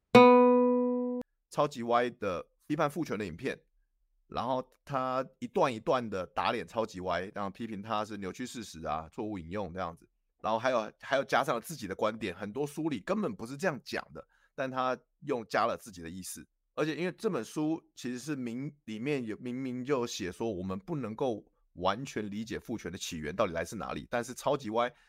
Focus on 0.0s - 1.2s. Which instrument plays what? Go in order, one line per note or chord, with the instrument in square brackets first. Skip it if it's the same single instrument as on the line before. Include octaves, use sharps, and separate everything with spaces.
[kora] B3